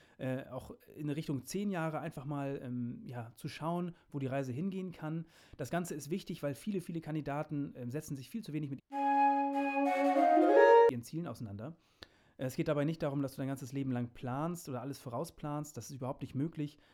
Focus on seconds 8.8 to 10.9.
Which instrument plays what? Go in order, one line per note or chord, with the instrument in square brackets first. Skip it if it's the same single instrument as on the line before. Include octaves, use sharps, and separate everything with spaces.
[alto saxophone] C#4 [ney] G#5
[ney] G#5
F#5
F#5
[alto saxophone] D#4 [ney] F5
[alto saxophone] F4 [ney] C5
[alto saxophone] G#4 [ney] C#5
[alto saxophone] A#4